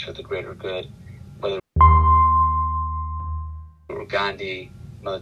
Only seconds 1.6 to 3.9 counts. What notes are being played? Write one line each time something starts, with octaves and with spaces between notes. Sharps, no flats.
D#2 C6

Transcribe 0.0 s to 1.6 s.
for the greater good, whether